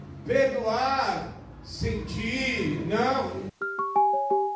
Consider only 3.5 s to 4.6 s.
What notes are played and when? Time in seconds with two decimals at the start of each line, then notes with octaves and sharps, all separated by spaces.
3.61 G4 F6
3.78 G4 C#6
3.96 G4 G#5
4.13 C#5
4.30 G4 G#5